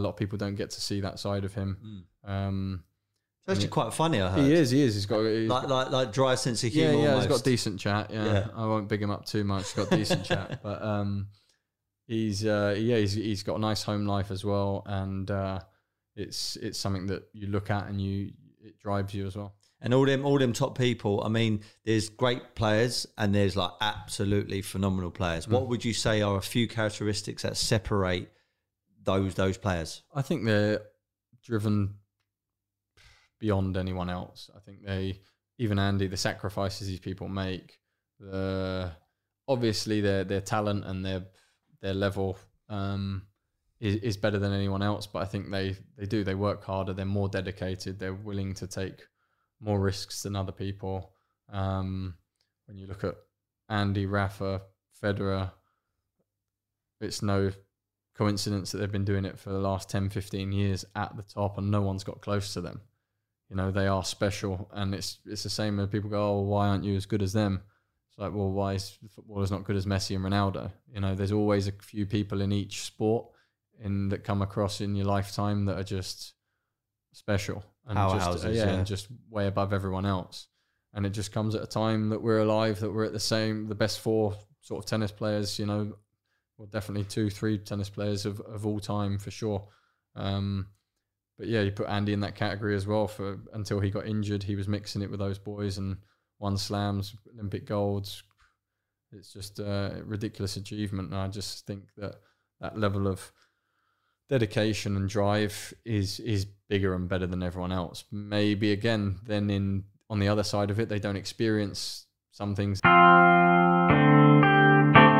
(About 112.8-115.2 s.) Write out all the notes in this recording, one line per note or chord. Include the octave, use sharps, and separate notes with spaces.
F3 C4 F4
D3 A3 C4
G4
D3 A3 C4 G4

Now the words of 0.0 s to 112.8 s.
A lot of people don't get to see that side of him. Um, It's actually quite funny. I heard. he is, he is. He's got he's Like, like, like dry sense of yeah, humor. yeah, almost. he's got decent chat. Yeah. Yeah. I won't big him up too much. He's got decent chat, but um, he's uh, yeah, he's he's got a nice home life as well, and uh, it's it's something that you look at and you it drives you as well. And all them all them top people. I mean, there's great players and there's like absolutely phenomenal players. Mm. What would you say are a few characteristics that separate those those players? I think they're driven beyond anyone else. I think they, even Andy, the sacrifices these people make, the obviously their their talent and their their level um, is, is better than anyone else. But I think they they do they work harder. They're more dedicated. They're willing to take more risks than other people. Um, when you look at Andy, Rafa, Federer, it's no coincidence that they've been doing it for the last 10, 15 years at the top and no one's got close to them. You know, they are special. And it's it's the same when people go, oh, why aren't you as good as them? It's like, well, why is footballers not good as Messi and Ronaldo? You know, there's always a few people in each sport in that come across in your lifetime that are just special and just, uh, yeah, yeah. and just way above everyone else. And it just comes at a time that we're alive, that we're at the same, the best four sort of tennis players, you know, well, definitely two, three tennis players of, of all time for sure. Um, but yeah, you put Andy in that category as well for until he got injured. He was mixing it with those boys and won slams, Olympic golds. It's just a ridiculous achievement. And I just think that that level of dedication and drive is is bigger and better than everyone else. Maybe again, then in on the other side of it, they don't experience some things